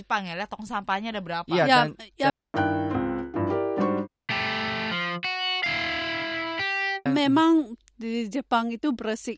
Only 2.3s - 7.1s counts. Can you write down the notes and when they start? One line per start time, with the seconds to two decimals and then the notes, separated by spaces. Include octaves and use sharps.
2.54 G2 D#3 E4 G5 F#6
2.91 C#2 C4
3.34 G2 E3 F3
3.49 E4 G4 A#4 D5
3.77 G#2 G3 D4 F#4 C5 C#6
4.30 A3 G4
4.91 F3
5.24 F#4
5.64 E4 F5
6.59 G4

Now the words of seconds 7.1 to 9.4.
dan, memang di Jepang itu bersih